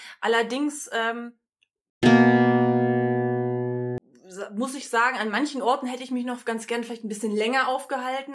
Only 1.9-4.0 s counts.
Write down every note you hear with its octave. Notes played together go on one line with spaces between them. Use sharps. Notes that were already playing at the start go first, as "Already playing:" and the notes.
B2 A#3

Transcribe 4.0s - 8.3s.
muss ich sagen, an manchen Orten hätte ich mich noch ganz gern vielleicht ein bisschen länger aufgehalten.